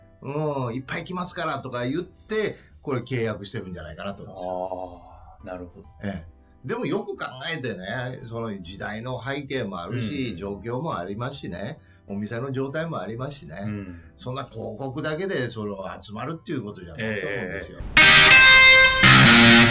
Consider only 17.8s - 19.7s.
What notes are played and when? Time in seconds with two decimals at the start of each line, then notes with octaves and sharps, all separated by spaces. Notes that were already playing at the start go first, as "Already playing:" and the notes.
17.98 D#4 G4
18.31 C5
19.04 C2
19.25 A#2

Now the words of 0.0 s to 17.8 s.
うん、いっぱい来ますからとか言って、これ契約してるんじゃないかなと思うんですよ。ああ、なるほど。ええ。でもよく考えてね、その時代の背景もあるし、うん状況もありますしね、お店の状態もありますしね、うん。そんな広告だけでその集まるっていうことじゃないと思うんですよ。